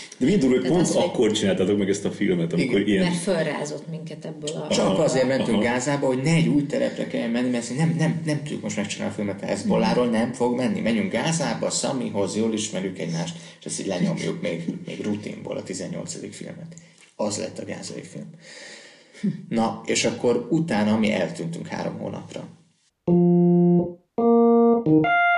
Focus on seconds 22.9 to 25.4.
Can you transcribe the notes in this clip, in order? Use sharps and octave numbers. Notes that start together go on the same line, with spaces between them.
F3
A#3
D#3
F5